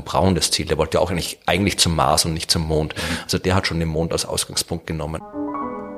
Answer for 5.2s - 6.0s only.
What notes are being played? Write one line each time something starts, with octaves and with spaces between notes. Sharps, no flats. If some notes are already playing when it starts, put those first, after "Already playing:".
Already playing: G#3
D4
B5
C#6
B3 B5